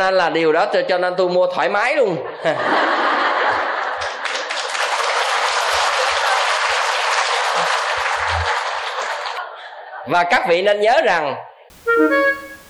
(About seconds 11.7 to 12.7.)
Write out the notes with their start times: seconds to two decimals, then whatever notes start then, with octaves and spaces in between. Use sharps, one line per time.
11.86 A#4
11.98 D#4
12.10 C#5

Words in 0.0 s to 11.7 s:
nên là điều đó cho nên tôi mua thoải mái luôn. Và các vị nên nhớ rằng,